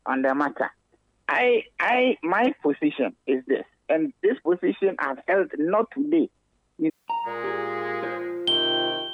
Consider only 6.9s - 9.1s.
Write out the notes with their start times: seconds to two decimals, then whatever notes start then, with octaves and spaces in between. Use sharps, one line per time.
7.10 A#5
7.25 A#2 G#3
7.44 G4 G#4
8.03 F4 C5
8.47 C3 D#3 G5 G7